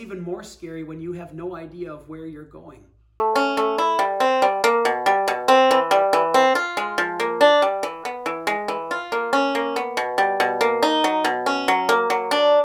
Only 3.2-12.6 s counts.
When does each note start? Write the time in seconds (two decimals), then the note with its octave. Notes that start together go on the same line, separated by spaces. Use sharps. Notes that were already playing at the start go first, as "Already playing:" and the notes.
Already playing: A3
3.35 C#4
3.57 A3
3.78 E4
3.99 G3
4.20 C4
4.42 G3
4.64 A#3
4.85 B2
5.06 G3
5.28 B2
5.48 C4
5.71 E3
5.91 G3
6.13 E3
6.34 C4
6.55 F4
6.77 G#3
6.98 F3
7.20 A#3
7.41 D4
7.62 G3
7.83 E3
8.05 B3
8.26 E3
8.47 G#3
8.68 E3
8.91 F4
9.12 A#3
9.33 C#4
9.55 A#3
9.76 B3
9.97 B2
10.18 G3
10.40 B2
10.61 A#3
10.83 D#4
11.04 F#3
11.24 B2
11.46 C#4
11.68 F#3
11.89 A#3
12.10 F#3
12.31 D4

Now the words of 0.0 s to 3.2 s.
even more scary when you have no idea of where you're going.